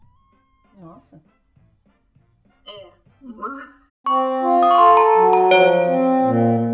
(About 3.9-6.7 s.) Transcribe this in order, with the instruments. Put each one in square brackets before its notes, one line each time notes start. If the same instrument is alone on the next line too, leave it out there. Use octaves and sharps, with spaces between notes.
[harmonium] C4 [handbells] C#6
[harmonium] F4
[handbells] D#6
C#6
[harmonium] A4 [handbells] C6
[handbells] A#5
[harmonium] F#3
[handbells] A#5
[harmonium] F3 [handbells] C#5
[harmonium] C4
A#2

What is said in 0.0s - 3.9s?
Nossa. É.